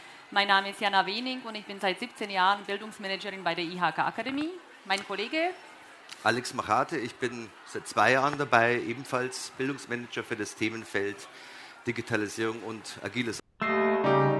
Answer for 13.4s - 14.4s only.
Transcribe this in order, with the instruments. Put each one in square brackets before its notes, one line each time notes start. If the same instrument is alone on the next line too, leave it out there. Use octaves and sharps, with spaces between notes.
[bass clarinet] D#2 [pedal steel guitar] A3 D#5 [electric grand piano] E6 C7
[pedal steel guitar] C#3 [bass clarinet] G3 [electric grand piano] D#4 G4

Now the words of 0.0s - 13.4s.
Mein Name ist Jana Wening und ich bin seit 17 Jahren Bildungsmanagerin bei der IHK Akademie. Mein Kollege Alex Machate, ich bin seit zwei Jahren dabei, ebenfalls Bildungsmanager für das Themenfeld Digitalisierung und agiles